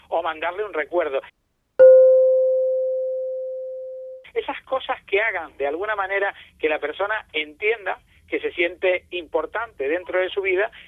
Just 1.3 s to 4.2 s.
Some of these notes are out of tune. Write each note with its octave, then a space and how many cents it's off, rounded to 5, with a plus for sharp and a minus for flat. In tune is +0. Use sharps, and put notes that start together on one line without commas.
C5 -15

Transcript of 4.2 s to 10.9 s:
Esas cosas que hagan de alguna manera que la persona entienda que se siente importante dentro de su vida